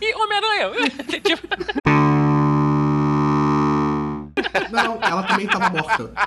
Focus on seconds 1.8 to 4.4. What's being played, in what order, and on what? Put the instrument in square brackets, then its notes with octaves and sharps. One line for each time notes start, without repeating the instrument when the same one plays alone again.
[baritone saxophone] D2 [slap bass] D3